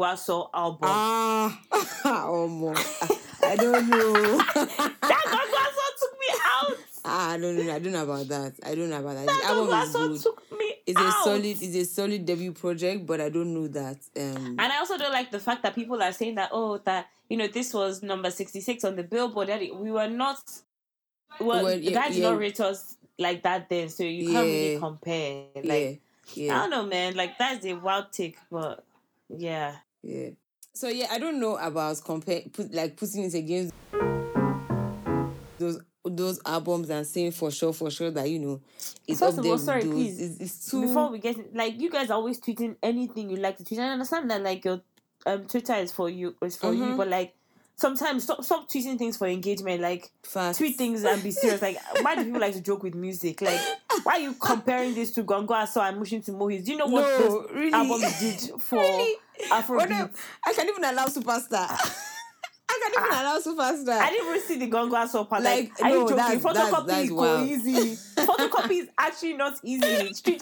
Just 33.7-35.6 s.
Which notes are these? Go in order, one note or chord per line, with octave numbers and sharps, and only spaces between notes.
G#4
C#2 A#4
C#3 G3 C4
E1
E2 C#3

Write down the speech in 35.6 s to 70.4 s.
those those albums and saying for sure, for sure that you know it's First up of all, sorry, those. please, It's, it's too Before we get like you guys are always tweeting anything you like to tweet. I understand that like your um Twitter is for you is for you, Mhm. but like sometimes stop stop tweeting things for engagement. Like fast. tweet things and be serious. Like, why do people like to joke with music? Like, why are you comparing this to Gongo and Mushin to Mo'Hits? Do you know what No, those really. albums did for Really? Afrobeat? I can't even allow superstar. I can't even allow superstar. I didn't even see the Gongo Aso part. Like, Like, are you joking? that's- that's- Photocopy that's is go wild. easy. Photocopy is actually not easy. Street